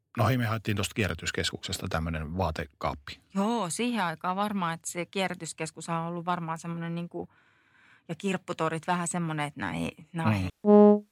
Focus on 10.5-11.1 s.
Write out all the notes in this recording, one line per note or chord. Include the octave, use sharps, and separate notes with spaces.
G#3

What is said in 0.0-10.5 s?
no hei, me haettiin tuosta kierrätyskeskuksesta tämmöinen vaatekaappi. Joo, siihen aikaan varmaan, että se kierrätyskeskus on ollut varmaan semmoinen niin kuin, ja kirpputorit vähän semmoinen, että no ei, mm.